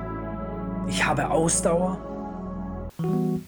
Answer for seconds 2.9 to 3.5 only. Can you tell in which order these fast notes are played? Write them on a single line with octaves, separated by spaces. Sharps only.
E3 F#4 G3 B3